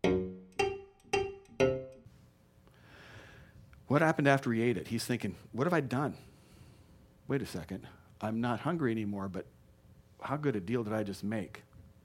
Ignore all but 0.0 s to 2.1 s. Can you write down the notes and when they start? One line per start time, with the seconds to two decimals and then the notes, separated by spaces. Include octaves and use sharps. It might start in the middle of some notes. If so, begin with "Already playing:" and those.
0.04 F#2
0.60 G4
1.14 G4
1.60 C3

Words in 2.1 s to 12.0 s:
What happened after he ate it? He's thinking, what have I done? Wait a second. I'm not hungry anymore, but how good a deal did I just make?